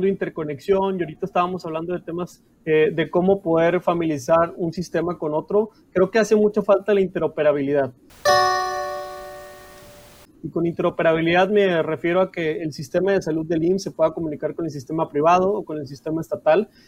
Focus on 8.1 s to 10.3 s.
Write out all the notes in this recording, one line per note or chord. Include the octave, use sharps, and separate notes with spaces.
F#4 D5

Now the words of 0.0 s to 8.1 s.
de interconexión y ahorita estábamos hablando de temas eh, de cómo poder familiarizar un sistema con otro. Creo que hace mucha falta la interoperabilidad.